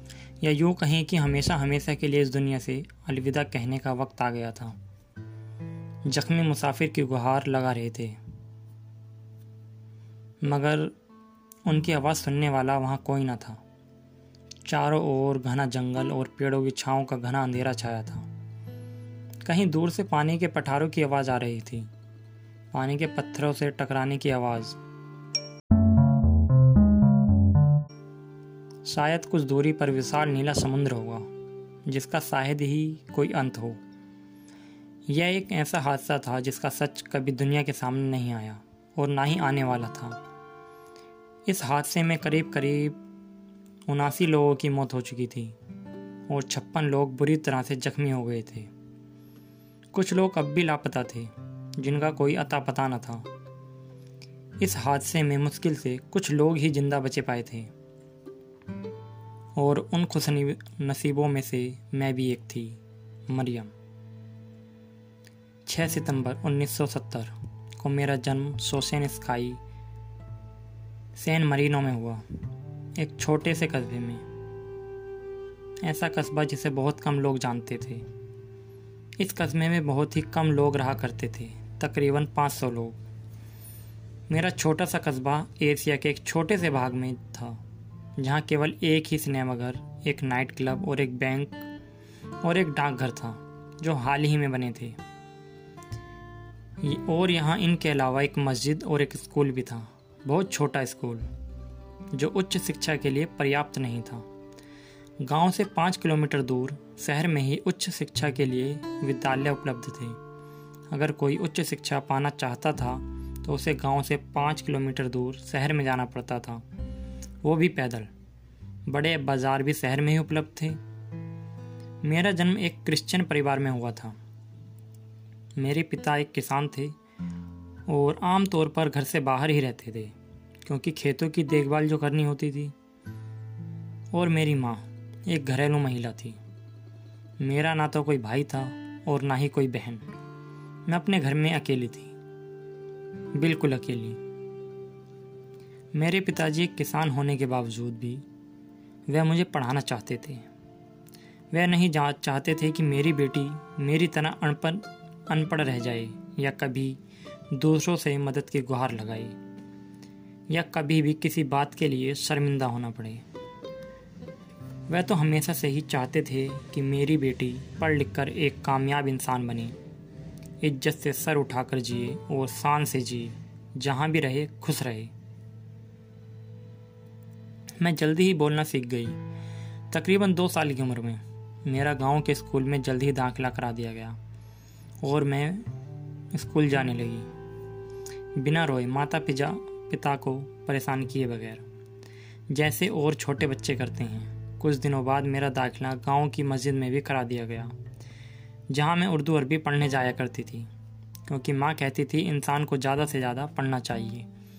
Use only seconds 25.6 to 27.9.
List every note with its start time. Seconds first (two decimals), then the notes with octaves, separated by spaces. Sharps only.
25.71 F#2 A3
25.97 C#3
26.23 E2
26.50 C3
26.75 D#2 G#3
27.02 C#3
27.28 F#2
27.55 D3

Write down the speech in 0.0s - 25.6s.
या यूँ कहें कि हमेशा हमेशा के लिए इस दुनिया से अलविदा कहने का वक्त आ गया था। जख्मी मुसाफिर की गुहार लगा रहे थे। मगर उनकी आवाज़ सुनने वाला वहाँ कोई ना था। चारों ओर घना जंगल और पेड़ों की छाओं का घना अंधेरा छाया था। कहीं दूर से पानी के पठारों की आवाज़ आ रही थी। पानी के पत्थरों से टकराने की आवाज़।